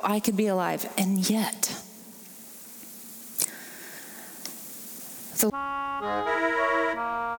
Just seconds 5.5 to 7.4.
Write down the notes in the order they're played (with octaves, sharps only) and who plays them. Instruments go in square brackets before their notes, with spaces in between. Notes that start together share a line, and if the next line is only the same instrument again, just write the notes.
[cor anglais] C#4
[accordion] G#2 G#3 [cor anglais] G#4
[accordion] E4 A#4
[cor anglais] C#5
A#3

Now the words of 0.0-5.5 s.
I could be alive. And yet, the